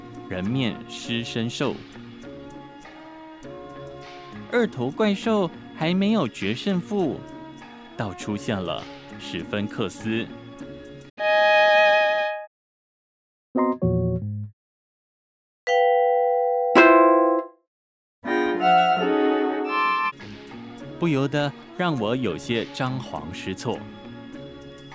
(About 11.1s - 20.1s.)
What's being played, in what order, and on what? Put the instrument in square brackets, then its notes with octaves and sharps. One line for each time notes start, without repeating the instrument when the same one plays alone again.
[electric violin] D#5 G#5
[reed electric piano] B3 C4 F#4 D#5 A#5 C6
E2 A#2 F3 F#4 C#5
G#2
[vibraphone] B4 F5 G5
[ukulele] E4 F4 C5
[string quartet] B3 D4 F4 G#4 G5 A#6
F3 E5 F#5 F6
C#4 D#4 F#4 G#4 A4
A5 C6 D6 E6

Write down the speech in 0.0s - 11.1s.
人面狮身兽，二头怪兽还没有决胜负，倒出现了史芬克斯，